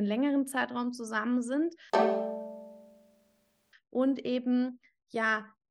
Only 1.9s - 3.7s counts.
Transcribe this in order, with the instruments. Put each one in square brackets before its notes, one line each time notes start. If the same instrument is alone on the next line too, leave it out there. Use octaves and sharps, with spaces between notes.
[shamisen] G3 A3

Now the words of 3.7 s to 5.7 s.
und eben ja